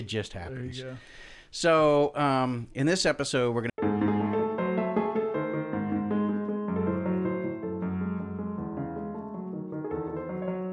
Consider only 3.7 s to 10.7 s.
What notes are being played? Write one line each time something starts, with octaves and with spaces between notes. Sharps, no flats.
A4
G#2 G#4
G#2
G#4
A3
A4
A3
F#3 C5
A3 E5
A3 G#4
A3 A4
D#3 C5
D#3
G#2
G#2
G#3
G#3
G#3
F#2
A4
A2 C5
F#3
A2 C5
A2
F#2 A4
F#2
G#3
F#2
G#3
E2
C#3
G#3
A3
F#3
D#3
D#3
G#4
E2 A4
D#3 A4
C5
F#3
C#5
F#3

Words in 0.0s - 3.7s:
just happens. there happens. you go. So, um, in this episode, we're going